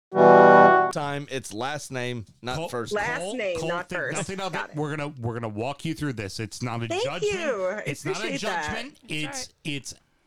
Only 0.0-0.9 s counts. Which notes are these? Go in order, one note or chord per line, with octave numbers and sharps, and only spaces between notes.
B2 E3 G3 F#4